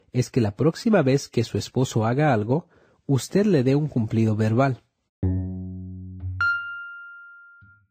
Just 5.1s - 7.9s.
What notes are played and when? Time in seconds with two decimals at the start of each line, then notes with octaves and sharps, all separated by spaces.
5.23 F#2
6.41 F6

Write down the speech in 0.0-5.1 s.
es que la próxima vez que su esposo haga algo, usted le dé un cumplido verbal.